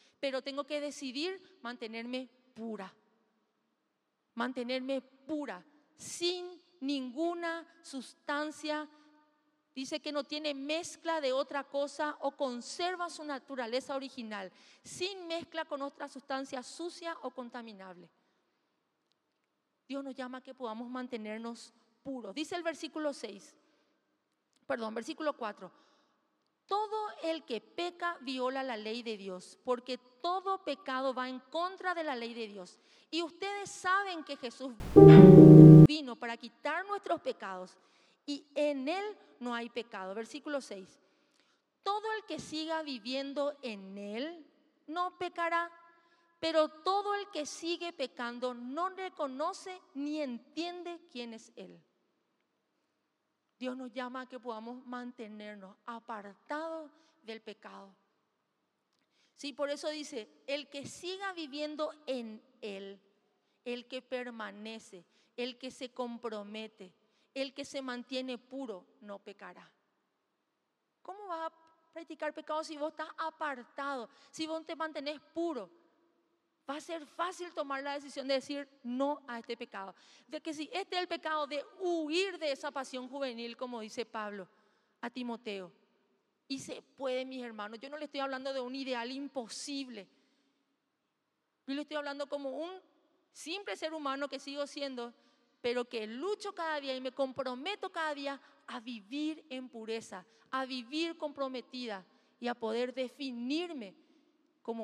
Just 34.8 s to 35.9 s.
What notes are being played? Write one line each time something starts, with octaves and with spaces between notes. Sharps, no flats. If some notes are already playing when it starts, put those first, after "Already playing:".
D#3 G4
F#3
D#3
D#3